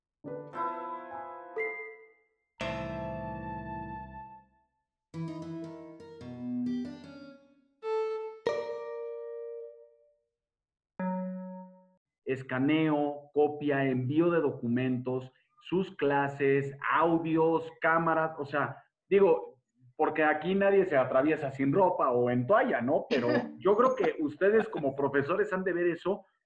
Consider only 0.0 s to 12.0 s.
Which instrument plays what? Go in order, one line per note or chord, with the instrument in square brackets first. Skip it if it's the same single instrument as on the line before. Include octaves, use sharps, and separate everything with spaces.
[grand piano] D3 D4 B4
[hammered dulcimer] F3 B3 E4 [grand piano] A5 E6 G6
[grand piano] G#5 B5
[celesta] A4 B6 C7
[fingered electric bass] C2 [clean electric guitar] A2 D#3 E3 [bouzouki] C5 E5 [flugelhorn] A5
[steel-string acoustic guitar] E3
D#4
E3
D#3
A#4
B2
G4
D4
C#4
[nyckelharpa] A4
[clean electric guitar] A#4 D5
[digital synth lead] F#3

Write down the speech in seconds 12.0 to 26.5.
escaneo, copia, envío de documentos, sus clases, audios, cámaras, o sea, digo, porque aquí nadie se atraviesa sin ropa o en toalla, ¿no? Pero yo creo que ustedes como profesores han de ver eso,